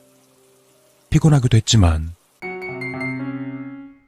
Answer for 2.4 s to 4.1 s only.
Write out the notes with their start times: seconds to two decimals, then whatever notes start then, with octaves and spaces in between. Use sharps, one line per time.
2.42 F#3 C#7
2.62 C#7
2.69 C3
2.81 C7
2.94 C3
3.01 C7
3.19 C#4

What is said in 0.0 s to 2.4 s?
피곤하기도 했지만